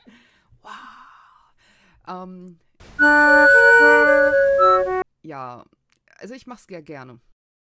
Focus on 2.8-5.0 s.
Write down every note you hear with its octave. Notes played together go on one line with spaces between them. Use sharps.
D4 F#6
C#5
A#4
D4
C#5
C#5
F#4 E6
F#4